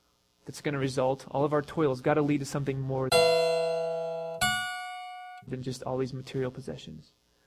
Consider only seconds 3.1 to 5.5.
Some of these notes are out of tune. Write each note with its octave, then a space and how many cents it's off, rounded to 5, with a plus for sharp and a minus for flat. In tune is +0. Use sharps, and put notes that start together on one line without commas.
E3 -5 F5 -30
F#5 -25 D6 -25